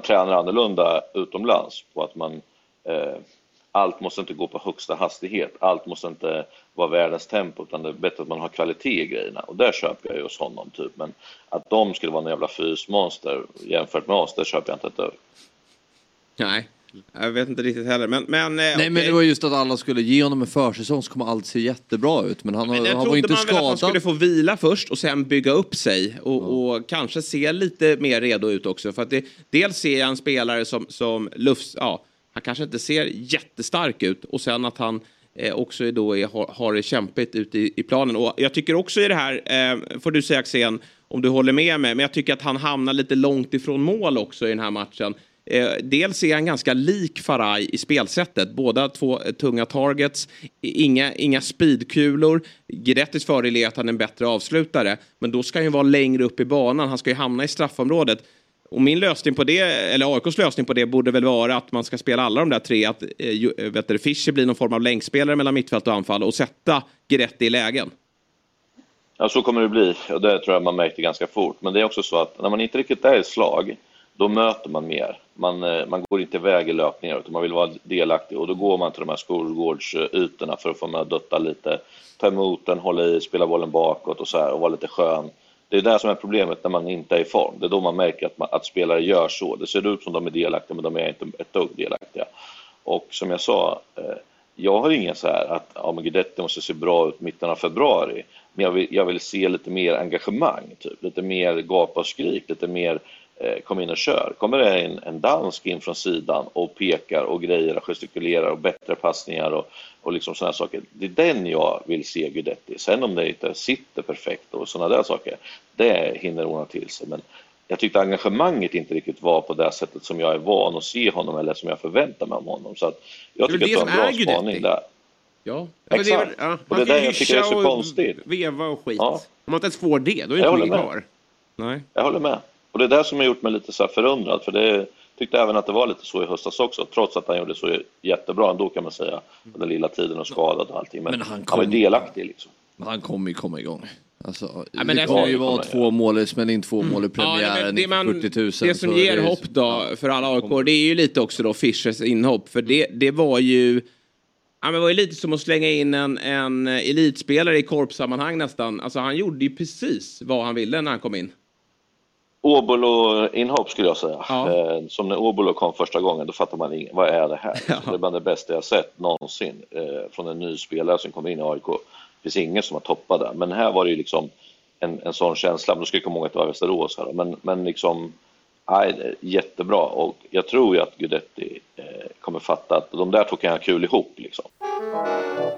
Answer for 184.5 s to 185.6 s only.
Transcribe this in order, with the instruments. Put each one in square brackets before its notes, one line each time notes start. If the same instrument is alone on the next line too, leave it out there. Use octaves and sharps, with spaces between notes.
[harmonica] G4 G#5 [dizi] G#4
[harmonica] A3
[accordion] E3 G#3 E4 [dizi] G#5
[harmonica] C#4 D4 F#4 [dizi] A#4
[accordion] B2 D3 E3 [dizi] D5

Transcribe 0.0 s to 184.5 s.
tränar annorlunda utomlands på att man eh, allt måste inte gå på högsta hastighet, allt måste inte vara världens tempo utan det är bättre att man har kvalitet i grejerna och där köper jag ju hos honom typ men att de skulle vara en jävla fysmonster jämfört med oss, det köper jag inte ett över. Nej, jag vet inte riktigt heller. Men, men, eh, Nej men okej. det var just att alla skulle ge honom en försäsong så kommer allt se jättebra ut men han, har, Men jag han var inte man skadad. skulle få vila först och sen bygga upp sig och, och kanske se lite mer redo ut också. För att det, dels ser jag en spelare som, som lufs, ja, han kanske inte ser jättestark ut och sen att han eh, också är då är, har, har det kämpigt ute i, i planen. Och jag tycker också i det här, eh, får du säga Axén, om du håller med mig, men jag tycker att han hamnar lite långt ifrån mål också i den här matchen. Eh, dels är han ganska lik Faraj i spelsättet. Båda två eh, tunga targets, inga, inga speedkulor. Guidettis fördel är att han är en bättre avslutare. Men då ska han ju vara längre upp i banan. Han ska ju hamna i straffområdet. Och min lösning på det, eller AIKs lösning på det, borde väl vara att man ska spela alla de där tre. Att äh, vet du, Fischer blir någon form av länkspelare mellan mittfält och anfall och sätta Guidetti i lägen. Ja, så kommer det bli och det tror jag man märkte ganska fort. Men det är också så att när man inte riktigt är i slag, då möter man mer. Man, eh, man går inte iväg i löpningar utan man vill vara delaktig och då går man till de här skolgårdsytorna för att få med att dutta lite, ta emot den, hålla i, spela bollen bakåt och så här och vara lite skön. Det är det som är problemet när man inte är i form. Det är då man märker att, man, att spelare gör så. Det ser ut som de är delaktiga men de är inte ett dugg delaktiga. Och som jag sa, eh, jag har inga så här att ja, men Guidetti måste se bra ut mitten av februari. Men jag vill, jag vill se lite mer engagemang, typ. lite mer gapa och skrik, lite mer eh, kom in och kör. Kommer det en, en dansk in från sidan och pekar och grejer och gestikulerar och bättre passningar och, och liksom sådana saker. Det är den jag vill se Guidetti. Sen om det inte sitter perfekt och sådana där saker, det hinner ordna till sig. Men jag tyckte engagemanget inte riktigt var på det sättet som jag är van att se honom eller som jag förväntar mig om honom. Så att jag Det är tycker att det det var en bra spaning där. Ja. Ja, men det väl- Exakt. ja, Och det är ju jag tycker är så och konstigt. Veva och skit. Ja. Om man inte ens får det, då är det inte kvar. Nej. Jag håller med. Och det är det som har gjort mig lite så här förundrad, för det tyckte även att det var lite så i höstas också, trots att han gjorde så jättebra ändå kan man säga, på den lilla tiden och skadad och allting. Men, Men han han, var ju kom- delaktig liksom. Men han kommer ju komma igång. Alltså, men det det- kommer ju Ja, det vara två mål, smäll in två mål i Ja, premiären men det, man, 40 000. det som så ger det- hopp då för alla AIK, det är ju lite också då Fischers inhopp. För det, det var ju... Ja, men det var ju lite som att slänga in en, en elitspelare i korpsammanhang nästan. Alltså han gjorde ju precis vad han ville när han kom in. Åbolo-inhopp skulle jag säga. Ja. Eh, som när Åbolo kom första gången, då fattar man vad är det här? Ja. Det är bland det bästa jag sett någonsin eh, från en ny spelare som kommer in i AIK. Det finns ingen som har toppat det. Men här var det ju liksom en, en sån känsla, men då ska jag komma ihåg att det var Västerås här, men, men liksom Är jättebra och jag tror ju att Guidetti eh, kommer fatta att de där två kan ha kul ihop liksom.